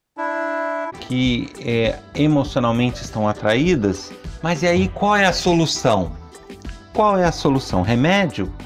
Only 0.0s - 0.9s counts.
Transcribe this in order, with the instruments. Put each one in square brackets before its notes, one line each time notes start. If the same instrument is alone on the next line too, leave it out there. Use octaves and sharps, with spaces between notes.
[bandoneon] D4 E4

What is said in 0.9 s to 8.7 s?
que é, emocionalmente estão atraídas. Mas e aí qual é a solução? Qual é a solução? Remédio?